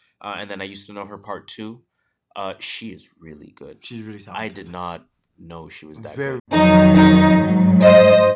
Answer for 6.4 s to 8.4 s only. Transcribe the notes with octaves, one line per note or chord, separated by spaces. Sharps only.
F2 D#3 F#3 D#4
D#4
G#2 F#3
C5 D#5